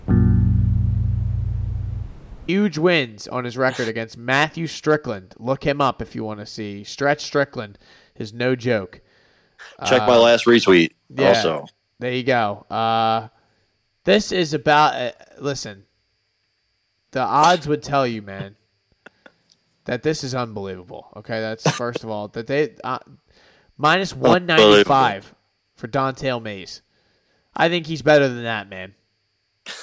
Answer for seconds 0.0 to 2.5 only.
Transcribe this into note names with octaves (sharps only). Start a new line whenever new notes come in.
A#1 F#2 A#2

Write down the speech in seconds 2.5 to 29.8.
huge wins on his record against Matthew Strickland. Look him up if you want to see. Stretch Strickland is no joke. Check my last retweet. Uh, Yeah. Also, There you go. Uh, this is about. Uh, listen, the odds would tell you, man, that this is unbelievable. Okay, that's first of all that they uh, minus one ninety five for Dontail Mays. I think he's better than that, man.